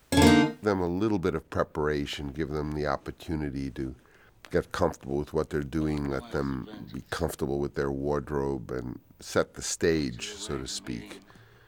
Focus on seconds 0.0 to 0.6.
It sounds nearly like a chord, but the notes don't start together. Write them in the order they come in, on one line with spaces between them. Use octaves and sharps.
C#4 D3 A#3 D#4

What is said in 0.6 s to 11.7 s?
them a little bit of preparation, give them the opportunity to get comfortable with what they're doing, let them be comfortable with their wardrobe, and set the stage, so to speak,